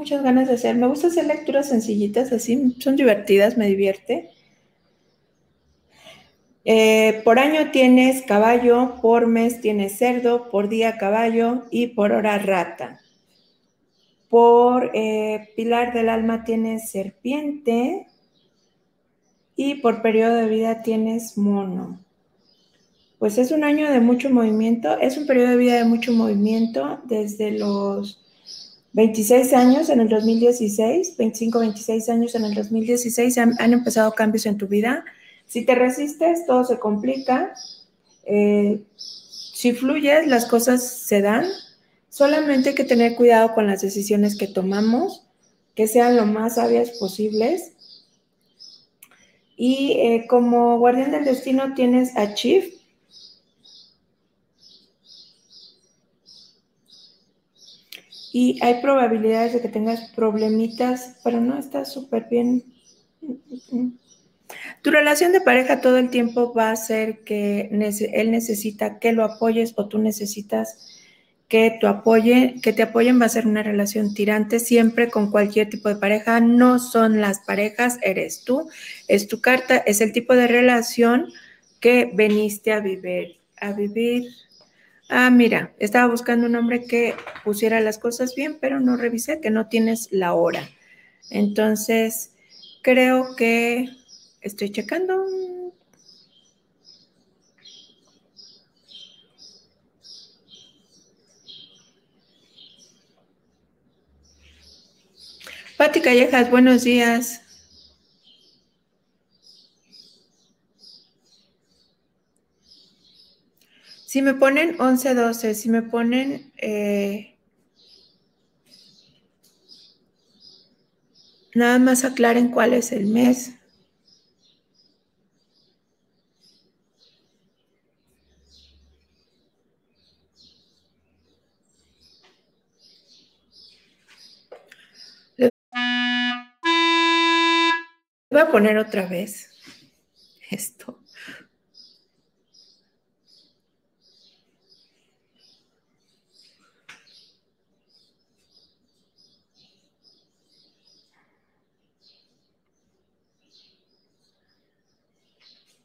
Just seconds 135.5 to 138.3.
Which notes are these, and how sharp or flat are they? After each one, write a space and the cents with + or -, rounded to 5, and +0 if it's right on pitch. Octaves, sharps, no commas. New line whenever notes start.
B3 -15
E4 +20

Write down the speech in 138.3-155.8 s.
voy a poner otra vez esto.